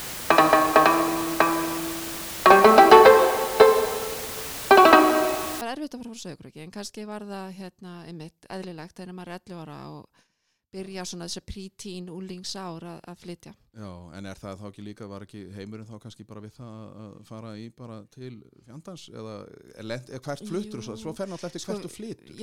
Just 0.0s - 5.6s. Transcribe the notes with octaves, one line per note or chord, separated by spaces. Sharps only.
E3
D#3
D#3
D#3
E3
E3
F#3
G3
A3
E4 G4
F#4 A4
A4 C5
A4 C5
G4
F#4
E4
D#4 F#4